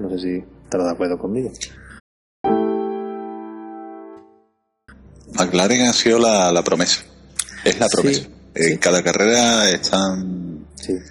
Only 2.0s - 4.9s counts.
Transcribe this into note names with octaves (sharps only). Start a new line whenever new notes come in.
A3 E4 G4 G5